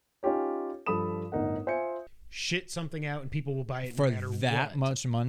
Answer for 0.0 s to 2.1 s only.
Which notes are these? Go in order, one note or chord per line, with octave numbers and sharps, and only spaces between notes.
C#4 D#4 F4 G4 C#5
G2 F3 A4 B5 D#6 E7
G1 A2 D#4 A#4 F#5
F4 C5 E5 G#5 G6 C#7